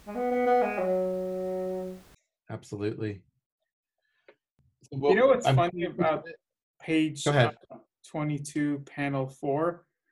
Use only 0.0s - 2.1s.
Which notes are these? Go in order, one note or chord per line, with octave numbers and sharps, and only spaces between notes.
G#3
B3
B3
B3
G#3
F#3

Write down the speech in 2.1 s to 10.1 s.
absolutely. So you know what's I'm- funny about page Go ahead. uh, 22, panel four?